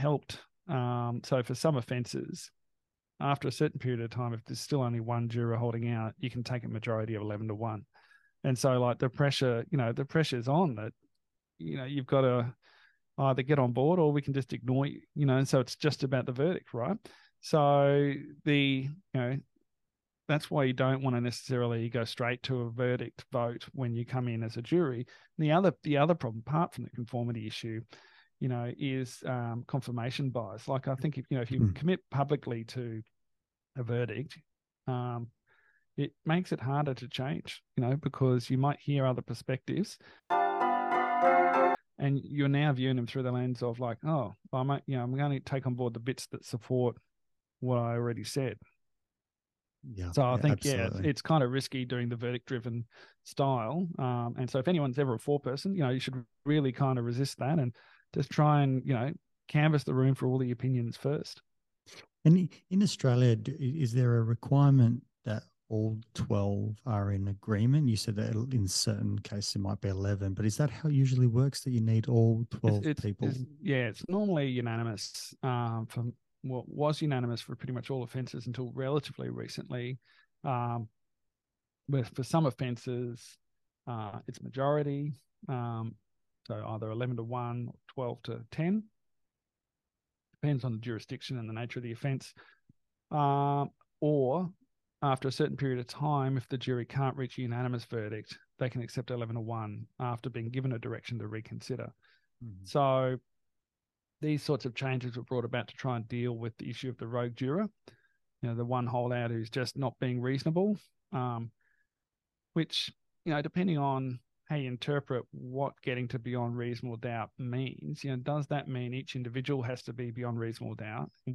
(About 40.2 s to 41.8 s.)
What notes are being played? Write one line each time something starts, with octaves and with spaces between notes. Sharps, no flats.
G3 D4 F4 A5
G3 B3 F4 B5
B3 D4 F4 B5
F3 C4 F4
G3 C4 F4 A5